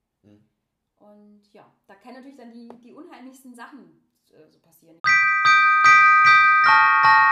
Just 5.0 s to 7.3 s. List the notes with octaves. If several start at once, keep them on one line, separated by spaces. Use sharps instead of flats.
D#6 G6 B6 D7
D#6 G6 B6 D7
D#6 G6 B6 D7
D#6 G6 B6 D7
A5 C#6 F6 A#6
A5 C#6 F6 A#6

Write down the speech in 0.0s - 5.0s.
Mhm. Und ja, da können natürlich dann die, die unheimlichsten Sachen äh, so passieren.